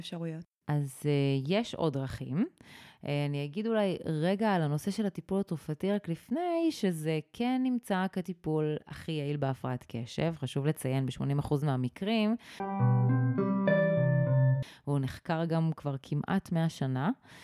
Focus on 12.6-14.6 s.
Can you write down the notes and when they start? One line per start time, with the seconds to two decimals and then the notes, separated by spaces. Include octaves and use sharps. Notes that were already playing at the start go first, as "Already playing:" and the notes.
Already playing: G3 G5
12.79 B2
13.09 C4
13.38 G3
13.67 E3 D5
13.97 C3
14.27 C3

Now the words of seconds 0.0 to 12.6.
אפשרויות? אז uh, יש עוד דרכים. Uh, אני אגיד אולי רגע על הנושא של הטיפול התרופתי רק לפני, שזה כן נמצא כטיפול הכי יעיל בהפרעת קשב. חשוב לציין, ב-80% מהמקרים,